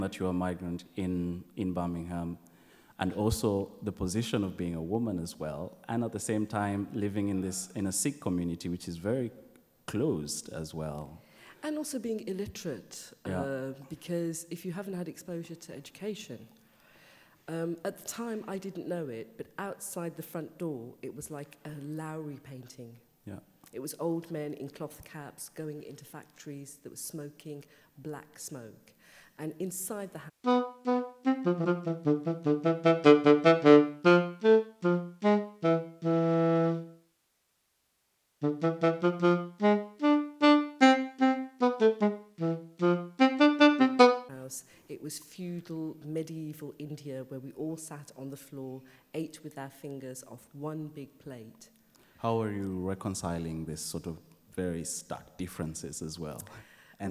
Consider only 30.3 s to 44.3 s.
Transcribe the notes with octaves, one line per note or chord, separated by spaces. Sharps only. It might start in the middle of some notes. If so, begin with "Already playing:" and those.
B3
B3
C4
F3
E3
F3
E3
D3
E3
D3
E3
E3
D3
D3
E3
D3
F3
A3
F3
G#3
E3
E3
D3
E3
E3
F3
F3
G#3
D4
D4
C4
C4
B3
A3
G#3
E3
F3
C4
D4
D4
C4
B3